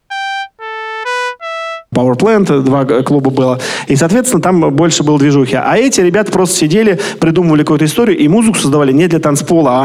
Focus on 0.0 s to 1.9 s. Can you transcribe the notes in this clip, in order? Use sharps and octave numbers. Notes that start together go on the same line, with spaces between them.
G5
A4
B4
E5